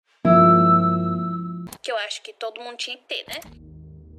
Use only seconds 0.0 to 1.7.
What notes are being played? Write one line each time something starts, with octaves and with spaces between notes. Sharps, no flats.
G2 F3 G#3 A#3 C#4 E4 E6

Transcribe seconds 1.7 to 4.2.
Que eu acho que todo mundo tinha que ter, né?